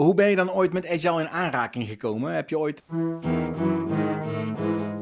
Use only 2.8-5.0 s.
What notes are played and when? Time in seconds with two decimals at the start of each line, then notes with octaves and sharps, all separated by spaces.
2.90 E3
3.23 E2 D#3 E3
3.57 F#2 E3 F#3
3.90 G#2 D#3 G#3
4.25 A2 A3
4.57 G#2 E3 G#3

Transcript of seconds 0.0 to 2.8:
hoe ben je dan ooit met Agile in aanraking gekomen? Heb je ooit,